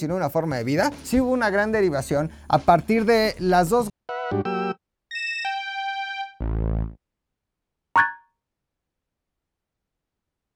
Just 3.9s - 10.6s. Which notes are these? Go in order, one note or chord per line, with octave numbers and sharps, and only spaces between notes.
B4 E5 F#5
G#2 G3 D4 F#4 G4
F#3 A#3 G4 G5 E6
A#6 E7
G5
A1
A#5 C#6 F#6 G#6 A6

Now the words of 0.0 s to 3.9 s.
sino una forma de vida, sí hubo una gran derivación a partir de las dos